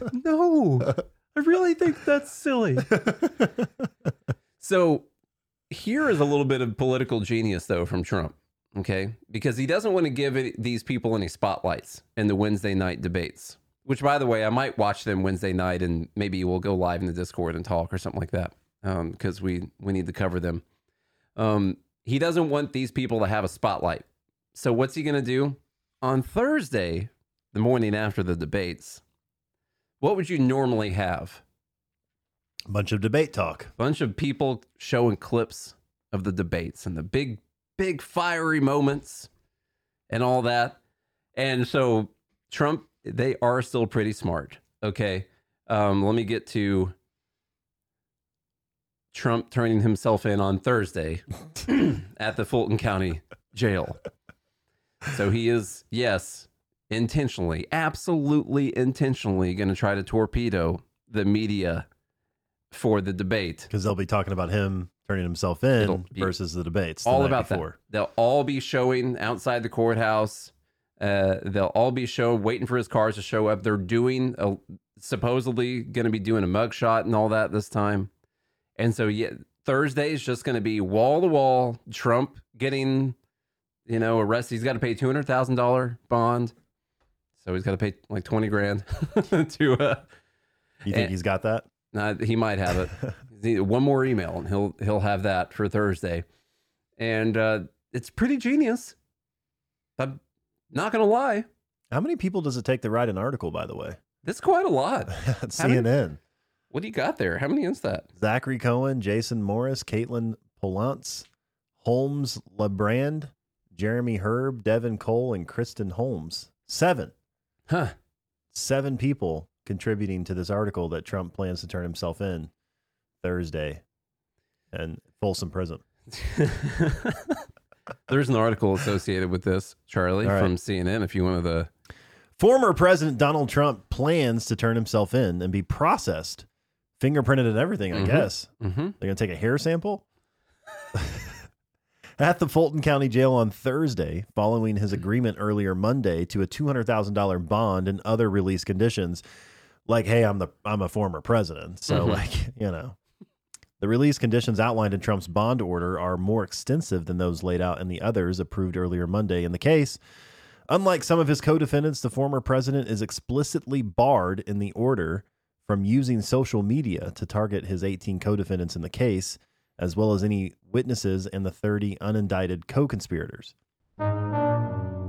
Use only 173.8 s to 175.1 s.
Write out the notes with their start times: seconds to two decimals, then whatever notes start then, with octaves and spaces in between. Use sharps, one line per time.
173.99 G#2 D#4
174.32 A#2 D4
174.65 F#2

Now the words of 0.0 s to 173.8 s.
no, I really think that's silly. so here is a little bit of political genius, though, from Trump. Okay, because he doesn't want to give it, these people any spotlights in the Wednesday night debates. Which, by the way, I might watch them Wednesday night, and maybe we'll go live in the Discord and talk or something like that, because we we need to cover them. Um, he doesn't want these people to have a spotlight. So what's he going to do on Thursday, the morning after the debates? What would you normally have? A bunch of debate talk. bunch of people showing clips of the debates and the big, big fiery moments and all that. And so Trump, they are still pretty smart. Okay. Um, let me get to Trump turning himself in on Thursday at the Fulton County Jail. So he is, yes, intentionally, absolutely intentionally going to try to torpedo the media for the debate. Because they'll be talking about him turning himself in versus the debates. the all about before. that. They'll all be showing outside the courthouse. Uh, they'll all be showing, waiting for his cars to show up. They're doing a, supposedly going to be doing a mugshot and all that this time. And so, yeah, Thursday is just going to be wall to wall. Trump getting, you know, arrested. He's got to pay two hundred thousand dollar bond. So he's got to pay like twenty grand to. Uh, You think And- he's got that? uh, he might have it. One more email, and he'll he'll have that for Thursday. and uh, it's pretty genius. I'm not gonna lie, How many people does it take to write an article, by the way? that's quite a lot. How many- CNN. What do you got there? How many is that? Zachary Cohen, Jason Morris, Katelyn Polantz, Holmes Lybrand, Jeremy Herb, Devan Cole, and Kristen Holmes. Seven. Huh? Seven people contributing to this article that Trump plans to turn himself in Thursday and Folsom Prison. There's an article associated with this, Charlie, right. from CNN. If you want to, the Former President Donald Trump plans to turn himself in and be processed, fingerprinted and everything, I Mhm. guess. Mhm. They're going to take a hair sample? At the Fulton County Jail on Thursday, following his agreement earlier Monday to a $200,000 bond and other release conditions, like, hey, I'm the I'm a former president. So, Mhm. like, you know. The release conditions outlined in Trump's bond order are more extensive than those laid out in the others approved earlier Monday in the case. Unlike some of his co defendants, the former president is explicitly barred in the order from using social media to target his 18 co defendants in the case, as well as any witnesses and the 30 unindicted co conspirators.